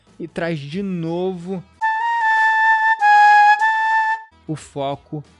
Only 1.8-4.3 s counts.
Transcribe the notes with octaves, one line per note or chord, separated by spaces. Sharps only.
A5
A#5
A5
G#5
A5